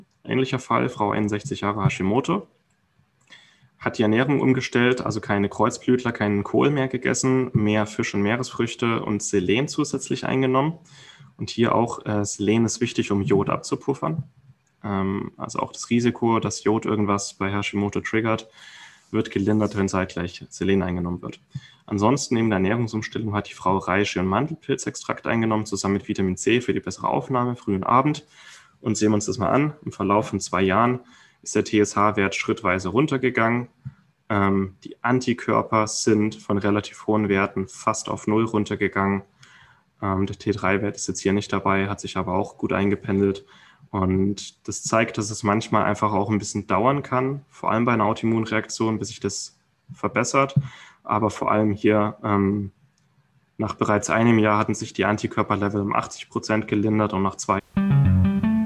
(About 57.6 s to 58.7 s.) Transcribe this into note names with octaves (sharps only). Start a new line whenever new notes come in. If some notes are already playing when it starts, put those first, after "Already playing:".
G3
C#3
F#2
G3
A3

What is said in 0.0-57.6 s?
ähnlicher Fall, Frau 61 Jahre Hashimoto, hat die Ernährung umgestellt, also keine Kreuzblütler, keinen Kohl mehr gegessen, mehr Fisch und Meeresfrüchte und Selen zusätzlich eingenommen. Und hier auch äh, Selen ist wichtig, um Jod abzupuffern. Ähm, also auch das Risiko, dass Jod irgendwas bei Hashimoto triggert, wird gelindert, wenn zeitgleich Selen eingenommen wird. Ansonsten neben der Ernährungsumstellung hat die Frau Reishi und Mandelpilzextrakt eingenommen, zusammen mit Vitamin C für die bessere Aufnahme früh und Abend. Und sehen wir uns das mal an. Im Verlauf von zwei Jahren ist der TSH-Wert schrittweise runtergegangen. Ähm, die Antikörper sind von relativ hohen Werten fast auf Null runtergegangen. Ähm, der T3-Wert ist jetzt hier nicht dabei, hat sich aber auch gut eingependelt. Und das zeigt, dass es manchmal einfach auch ein bisschen dauern kann, vor allem bei einer Autoimmunreaktion, bis sich das verbessert. Aber vor allem hier ähm, nach bereits einem Jahr hatten sich die Antikörperlevel um 80 Prozent gelindert und nach zwei